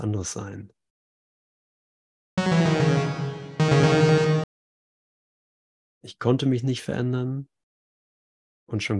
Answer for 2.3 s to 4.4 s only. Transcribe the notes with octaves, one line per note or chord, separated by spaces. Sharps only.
F#3
E3
D#3
C#3
D#3
C#3
D#3